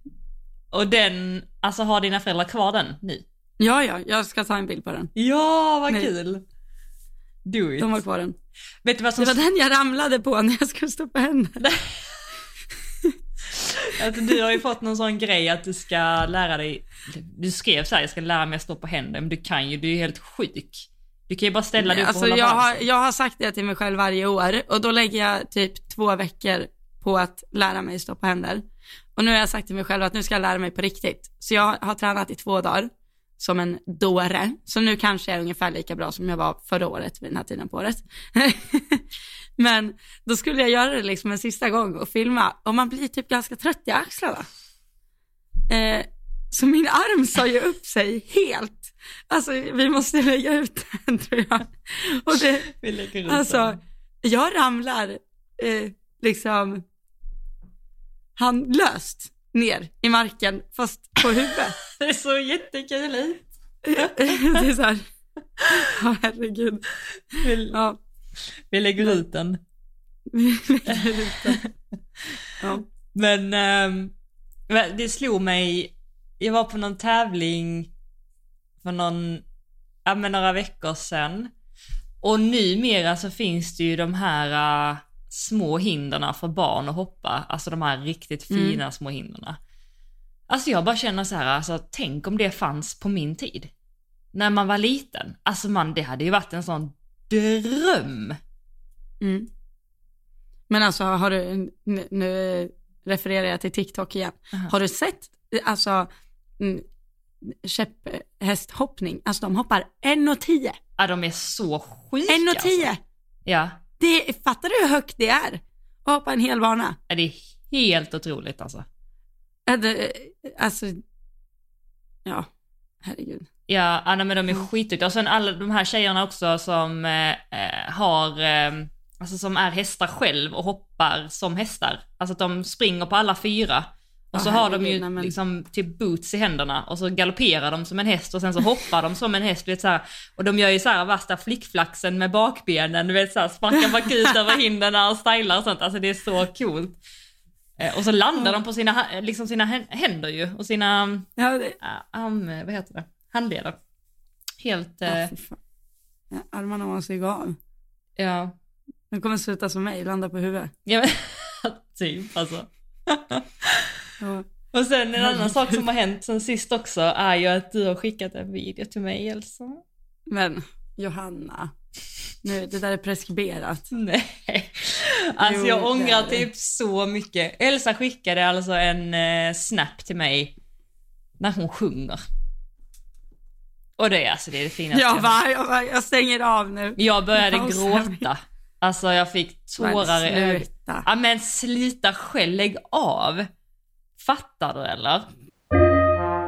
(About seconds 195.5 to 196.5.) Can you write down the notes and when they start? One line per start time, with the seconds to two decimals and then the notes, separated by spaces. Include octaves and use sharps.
195.71 F2 C#4 F4 D#5
196.17 F3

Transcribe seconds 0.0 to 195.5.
Och den, alltså har dina föräldrar kvar den nu? ja, ja, jag ska ta en bild på den. Ja, vad Nej. kul! Do it. De har kvar den. Vet du vad som Det var den jag ramlade på när jag skulle stå på henne. Alltså, du har ju fått någon sån grej att du ska lära dig, du skrev så här, jag ska lära mig att stå på händer, men du kan ju, du är ju helt sjuk. Du kan ju bara ställa dig upp och Alltså hålla jag har, jag har sagt det till mig själv varje år och då lägger jag typ två veckor på att lära mig stå på händer. Och nu har jag sagt till mig själv att nu ska jag lära mig på riktigt. Så jag har tränat i två dagar som en dåre. Så nu kanske jag är ungefär lika bra som jag var förra året vid den här tiden på året. Men då skulle jag göra det liksom en sista gång och filma och man blir typ ganska trött i axlarna. Eh, så min arm sa ju upp sig helt. Alltså vi måste lägga ut den tror jag. Och det, Vi lägger ut Alltså, jag ramlar eh, liksom handlöst ner i marken, fast på huvudet. Det är så jättekul det är så här, ja herregud. Vi, Ja, vi lägger ut den. vi lägger ut den. Ja. Men men det slog mig, jag var på någon tävling för någon, ja men några veckor sedan. Och numera så finns det ju de här äh, små hinderna för barn att hoppa, alltså de här riktigt fina små hinderna. Alltså jag bara känner så här, alltså tänk om det fanns på min tid. När man var liten. Alltså man, det hade ju varit en sån dröm. Mm. Men alltså har du, nu, nu refererar jag till TikTok igen. Aha. Har du sett, alltså, mm, käpphästhoppning, alltså de hoppar 1,10. Ja, de är så sjuka 1,10! alltså. Ja, Det, fattar du hur högt det är? Att hoppa en hel bana? ja, det är helt otroligt alltså. Det- Alltså, ja, herregud. Ja, nej, men de är skitduktiga. Och sen alla de här tjejerna också som eh, eh, har, eh, alltså som är hästar själv och hoppar som hästar. Alltså att de springer på alla fyra. Och så har de ju men- liksom typ boots i händerna och så galopperar de som en häst och sen så hoppar de som en häst. Vet, så här. Och de gör ju så här värsta flickflaxen med bakbenen, du vet så här, sparkar bakut över hindren och stylar och sånt. Alltså det är så coolt. Eh, Och så landar de på sina, liksom sina hän- händer ju och sina Ja, det, äh, vad heter det, handleder. Helt, eh, ja, armarna måste ju gå av. ja, De kommer sluta som mig, landa på huvudet. ja men, typ alltså. Och sen en annan sak som har hänt sen sist också är ju att du har skickat en video till mig Elsa. Men Johanna, nu, det där är preskriberat. Nej. Alltså Jo, jag ångrar typ så mycket. Elsa skickade alltså en eh, snap till mig när hon sjunger. Och det är alltså det, är det finaste Jag jag bara, jag, bara, jag stänger av nu. Jag började vi. gråta. Alltså jag fick tårar i Men ögonen. sluta. Ja men slita själv, lägg av. Fattar du eller?